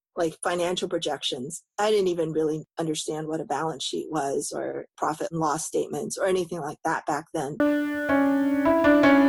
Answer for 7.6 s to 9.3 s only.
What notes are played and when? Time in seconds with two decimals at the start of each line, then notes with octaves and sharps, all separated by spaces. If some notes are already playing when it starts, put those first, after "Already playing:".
Already playing: D4
8.09 C#4
8.65 E4
8.84 D4
9.03 C#4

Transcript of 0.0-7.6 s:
like financial projections. I didn't even really understand what a balance sheet was or profit and loss statements or anything like that back then.